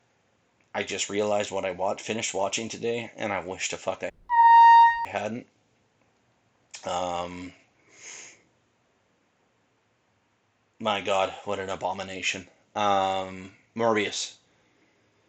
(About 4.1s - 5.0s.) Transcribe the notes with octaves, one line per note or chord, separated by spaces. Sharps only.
A#5